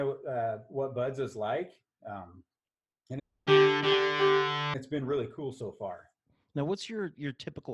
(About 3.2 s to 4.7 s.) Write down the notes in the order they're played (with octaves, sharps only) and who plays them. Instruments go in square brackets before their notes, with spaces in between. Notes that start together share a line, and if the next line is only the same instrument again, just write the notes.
[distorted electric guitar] D3 [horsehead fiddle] G4
[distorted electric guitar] D3 [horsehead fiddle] G4
[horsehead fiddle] G4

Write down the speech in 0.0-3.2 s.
of uh, what BUD/S is like. Um, and